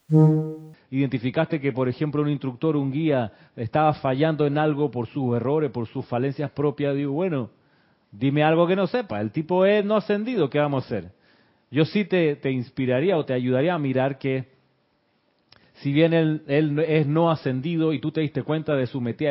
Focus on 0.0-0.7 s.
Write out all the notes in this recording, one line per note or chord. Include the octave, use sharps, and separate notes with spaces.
D#3